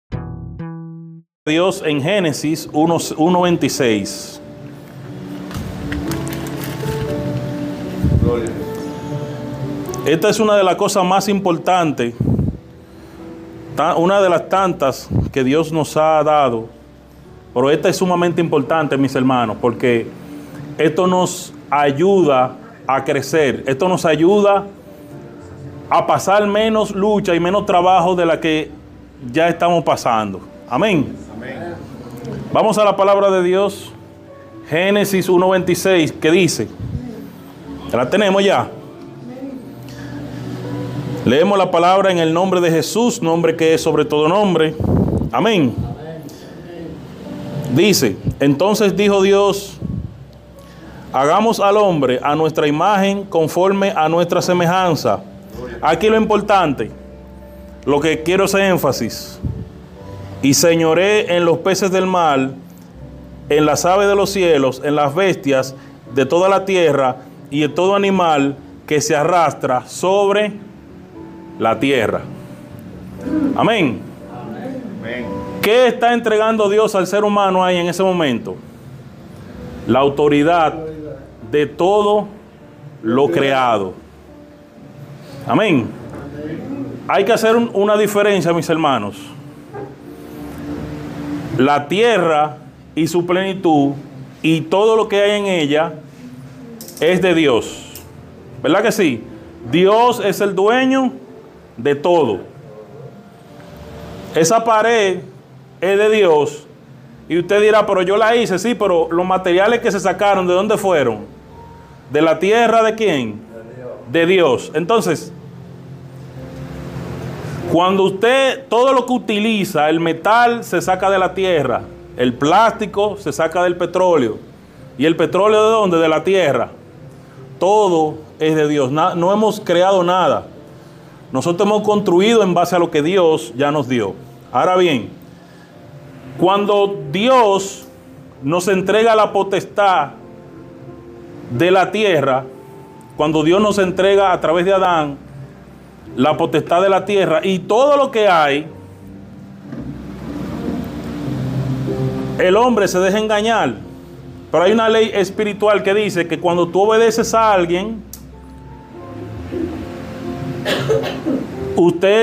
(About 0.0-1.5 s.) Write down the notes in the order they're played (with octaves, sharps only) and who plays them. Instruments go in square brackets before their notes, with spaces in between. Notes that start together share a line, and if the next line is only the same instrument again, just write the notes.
[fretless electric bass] A#1 F#2 B2 E3
E3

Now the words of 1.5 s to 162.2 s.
Dios en Génesis 1.26. Gloria. Esta es una de las cosas más importantes, ta- una de las tantas que Dios nos ha dado, pero esta es sumamente importante, mis hermanos, porque esto nos ayuda a crecer, esto nos ayuda a pasar menos lucha y menos trabajo de la que ya estamos pasando. Amén. Vamos a la palabra de Dios, Génesis 1.26, que dice, la tenemos ya. Leemos la palabra en el nombre de Jesús, nombre que es sobre todo nombre. Amén. Dice, entonces dijo Dios, hagamos al hombre a nuestra imagen conforme a nuestra semejanza. Aquí lo importante, lo que quiero hacer énfasis. Y señoré en los peces del mar, en las aves de los cielos, en las bestias de toda la tierra y en todo animal que se arrastra sobre la tierra. Amén. Amén. ¿Qué está entregando Dios al ser humano ahí en ese momento? La autoridad de todo lo creado. Amén. Hay que hacer un- una diferencia, mis hermanos. La tierra y su plenitud y todo lo que hay en ella es de Dios. ¿Verdad que sí? Dios es el dueño de todo. esa pared es de Dios. Y usted dirá, pero yo la hice, sí, pero los materiales que se sacaron, ¿de dónde fueron? ¿De la tierra de quién? De Dios. Entonces, cuando usted, todo lo que utiliza, el metal se saca de la tierra, el plástico se saca del petróleo. ¿Y el petróleo de dónde? De la tierra. Todo es de Dios. No hemos creado nada. Nosotros hemos construido en base a lo que Dios ya nos dio. Ahora bien, cuando Dios nos entrega la potestad de la tierra, cuando Dios nos entrega a través de Adán la potestad de la tierra y todo lo que hay, el hombre se deja engañar. Pero hay una ley espiritual que dice que cuando tú obedeces a alguien, usted